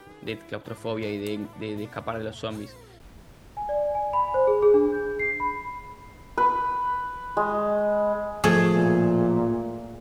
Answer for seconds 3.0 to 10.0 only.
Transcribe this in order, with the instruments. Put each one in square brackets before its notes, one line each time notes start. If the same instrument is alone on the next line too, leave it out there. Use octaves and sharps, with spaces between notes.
[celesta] G#5
D5
G#5
B5
C5
G#4
G#4
D4
G6
C7
B5
[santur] B4
G#3
[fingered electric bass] A2 F3 [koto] A3 G#4
[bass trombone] A#2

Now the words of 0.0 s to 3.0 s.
de claustrofobia y de, de- de escapar de los zombies.